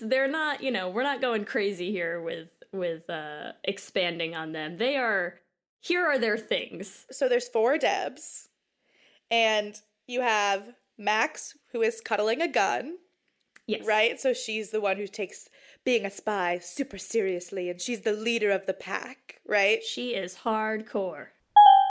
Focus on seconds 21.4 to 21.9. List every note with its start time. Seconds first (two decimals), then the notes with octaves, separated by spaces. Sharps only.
21.56 G#5
21.66 G5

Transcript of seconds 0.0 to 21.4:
they're not you know we're not going crazy here with with uh expanding on them they are here are their things So there's four Debs, and you have Max, who is cuddling a gun, yes right? So she's the one who takes being a spy super seriously, and she's the leader of the pack, right? she is hardcore